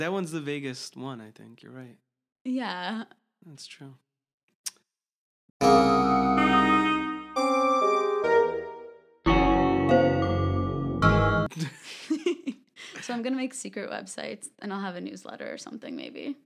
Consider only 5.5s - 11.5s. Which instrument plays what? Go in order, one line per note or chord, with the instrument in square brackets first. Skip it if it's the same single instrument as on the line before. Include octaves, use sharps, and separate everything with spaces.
[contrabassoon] C2 [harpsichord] C#3 A#3 [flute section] F#5 D#6 E6
[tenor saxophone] D#4
[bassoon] C4 [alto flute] C#4 [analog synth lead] D6
[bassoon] G#3 [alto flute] G4
[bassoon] E2 [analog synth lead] A#4
[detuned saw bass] F#1 [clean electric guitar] E3 C#4 F#4 [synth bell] E4 C#6
[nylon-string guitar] B3 [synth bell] C5 F5
[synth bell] D6
[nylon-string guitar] G#2 D#3 E3 [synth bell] C#6 E6 F6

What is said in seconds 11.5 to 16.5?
so I'm gonna make secret websites and I'll have a newsletter or something maybe.